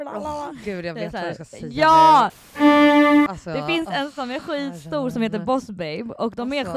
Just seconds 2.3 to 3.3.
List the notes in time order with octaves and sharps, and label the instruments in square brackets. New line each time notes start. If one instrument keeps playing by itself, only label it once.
[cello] D4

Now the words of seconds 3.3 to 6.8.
Alltså, Det finns en som är skitstor som heter Boss Babe och de är Alltså-